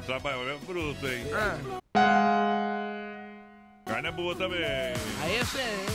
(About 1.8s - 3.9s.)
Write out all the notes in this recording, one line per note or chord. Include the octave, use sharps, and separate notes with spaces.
G#3 F5 F#5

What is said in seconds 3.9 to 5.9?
Carne é boa também. Aí sim.